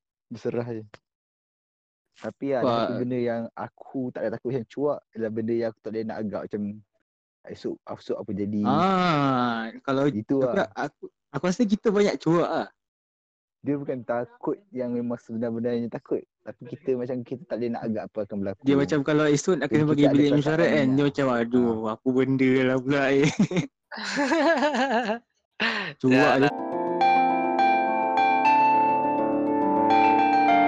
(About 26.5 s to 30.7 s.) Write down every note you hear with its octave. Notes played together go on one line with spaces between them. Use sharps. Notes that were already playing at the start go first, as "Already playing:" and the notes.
Already playing: A#3 C4 D4 G4 D5
E4
F3
F3
F3 G5
C4
E4
F3
A3 G5
C4
A3
A3
D3 G5
C4
D3 A5
D3
A2
D4
D4
A2
D4
A4
G3
A2
D3 G5
A#3 A5
D3 G5
D3 G5
G3 F5